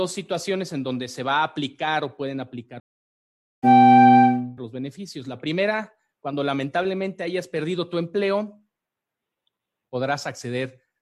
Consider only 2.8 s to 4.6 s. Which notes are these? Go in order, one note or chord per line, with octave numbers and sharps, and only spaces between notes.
B2 G5